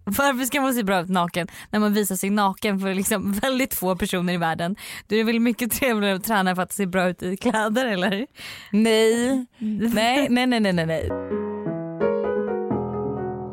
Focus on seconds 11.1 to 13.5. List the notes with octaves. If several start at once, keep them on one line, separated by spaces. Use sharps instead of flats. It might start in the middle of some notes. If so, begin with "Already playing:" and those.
Already playing: F#2 B4 D#5
G#3
E3
G#3 A#4 C#5
G#4 B4
G#3
F#4 A#4
E1 G#4
G#4
C#3
F#4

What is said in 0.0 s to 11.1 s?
Varför ska man se bra ut naken när man visar sig naken för liksom väldigt få personer i världen? Du är väl mycket trevligare att träna för att se bra ut i kläder eller? Nej. Nej, nej, nej, nej, nej, nej.